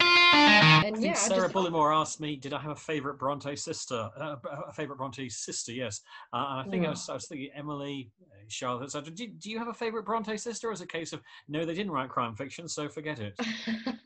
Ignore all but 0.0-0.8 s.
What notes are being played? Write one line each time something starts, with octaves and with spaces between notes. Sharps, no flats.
F4
F4
D4
G#3
D#3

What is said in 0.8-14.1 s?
and I think yeah, Sarah just, Bullimore asked me, "Did I have a favourite Bronte sister? Uh, a favourite Bronte sister?" Yes, uh, and I think yeah. I, was, I, was, thinking Emily, uh, Charlotte, etc. Do, do, you have a favourite Bronte sister, or is it a case of no, they didn't write crime fiction, so forget it?